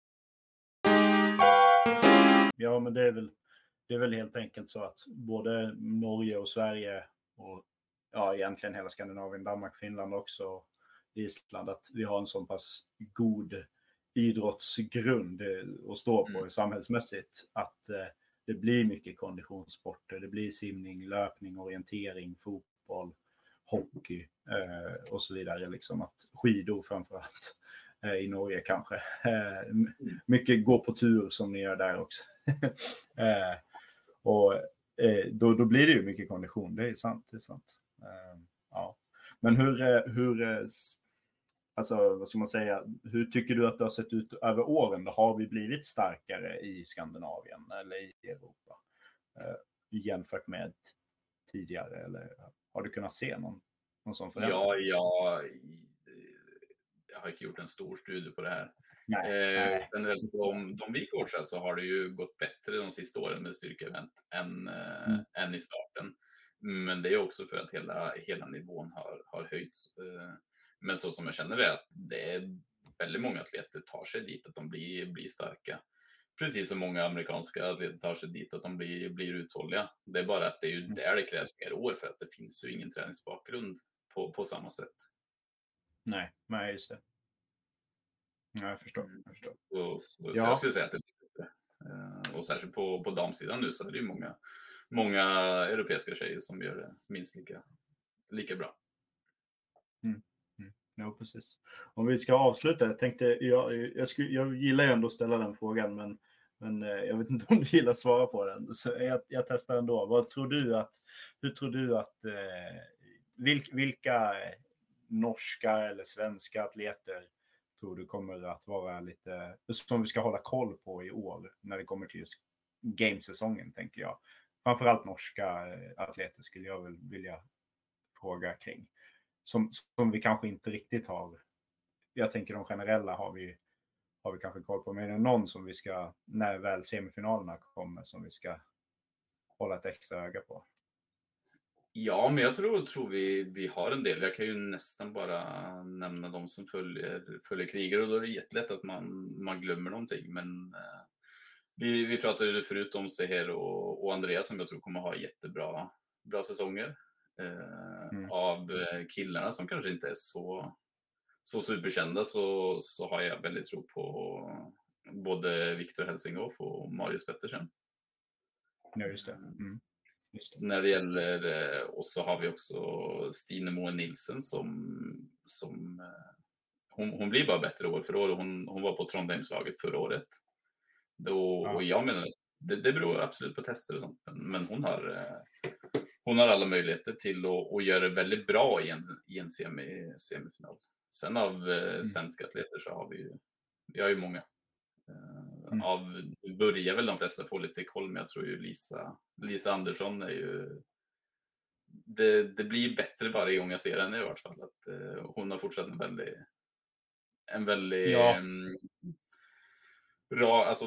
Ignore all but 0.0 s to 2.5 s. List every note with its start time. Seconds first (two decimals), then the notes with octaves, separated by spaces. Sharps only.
0.85 G#3 D#4 G4
1.39 B4 F5 G5 C#6
1.86 A#3
2.02 G#3 C4 C#4 E4 F4 G4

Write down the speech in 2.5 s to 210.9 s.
Ja, men det är, väl, det är väl helt enkelt så att både Norge och Sverige och ja, egentligen hela Skandinavien, Danmark, Finland också, Island, att vi har en så pass god idrottsgrund att stå på mm. samhällsmässigt. Att eh, det blir mycket konditionssporter. Det blir simning, löpning, orientering, fotboll, hockey eh, och så vidare. Liksom att skidor framför allt Eh, i Norge kanske. Eh, mycket gå på tur som ni gör där också. Eh, och eh, då, då blir det ju mycket kondition, det är sant. Det är sant. Eh, ja. Men hur, eh, hur, eh, alltså vad ska man säga, hur tycker du att det har sett ut över åren? Då har vi blivit starkare i Skandinavien eller i Europa jämfört med tidigare? Eller har du kunnat se någon, någon sån förändring? Ja, ja, jag har inte gjort en stor studie på det här. Nej, eh. Generellt de, de vi coachar så har det ju gått bättre de sista åren med styrkeevent än, eh, mm. än i starten. Men det är också för att hela, hela nivån har, har höjts. Eh, men så som jag känner det, att det är väldigt många atleter tar sig dit, att de blir, blir starka. Precis som många amerikanska atleter tar sig dit, att de blir, blir uthålliga. Det är bara att det är ju mm. där det krävs mer år för att det finns ju ingen träningsbakgrund på, på samma sätt. Nej, nej just det. Ja, jag förstår. Jag, förstår. Så, så, ja. så jag skulle säga att det blir bättre. Uh, och särskilt på, på damsidan nu så är det ju många, många europeiska tjejer som gör det minst lika, lika bra. Mm. Mm. Ja, precis. Om vi ska avsluta, jag tänkte, jag, jag, skulle, jag gillar ju ändå att ställa den frågan, men, men eh, jag vet inte om du gillar att svara på den. Så jag, jag testar ändå. Vad tror du att, hur tror du att, eh, vilk, vilka norska eller svenska atleter tror du kommer att vara lite, som vi ska hålla koll på i år när det kommer till just gamesäsongen tänker jag. Framförallt norska eh, atleter skulle jag väl vilja fråga kring. Som, som vi kanske inte riktigt har jag tänker de generella har vi, har vi kanske koll på. Men är det någon som vi ska, när väl semifinalerna kommer, som vi ska hålla ett extra öga på? Ja, men jag tror, tror vi, vi har en del. Jag kan ju nästan bara nämna de som följer, följer krigare och då är det jättelätt att man, man glömmer någonting. Men eh, vi, vi pratade förut om Seher och, och Andreas som jag tror kommer ha jättebra bra säsonger. Eh, mm. Av eh, killarna som kanske inte är så, så superkända så, så har jag väldigt tro på både Viktor Helsinghoff och Marius Pettersen. Ja, just det. Mm. När det gäller, eh, och så har vi också Stine Moe Nilsen som, som hon, hon blir bara bättre år för år. Hon, hon var på Trondheimslaget förra året. Då, ja. Och jag menar, det, det beror absolut på tester och sånt, men hon har, hon har alla möjligheter till att, att göra det väldigt bra i en, i en semi, semifinal. Sen av mm. svenska atleter så har vi ju, vi har ju många. Mm. Av, nu börjar väl de flesta få lite koll, men jag tror ju Lisa, Lisa Andersson är ju... Det, det blir bättre varje gång jag ser henne i vart fall. Att, uh, hon har fortsatt en väldigt... En väldigt... Ja. Um, bra, alltså